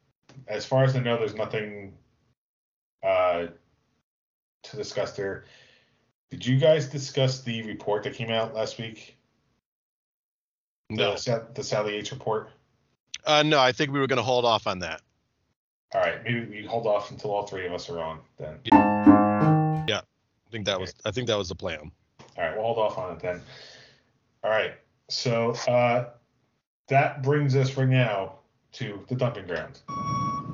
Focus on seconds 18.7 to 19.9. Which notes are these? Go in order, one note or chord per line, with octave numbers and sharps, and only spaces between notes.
G#2 A5
G#2
D#3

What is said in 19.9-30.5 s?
I think that was I think that was the plan. All right, we'll hold off on it then. All right, so uh, that brings us right now to the dumping ground.